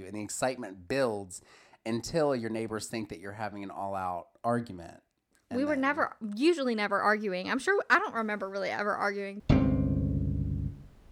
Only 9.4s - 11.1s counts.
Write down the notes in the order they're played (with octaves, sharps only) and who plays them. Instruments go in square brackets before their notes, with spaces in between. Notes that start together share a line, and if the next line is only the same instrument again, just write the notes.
[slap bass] G1 C#2 C3 C4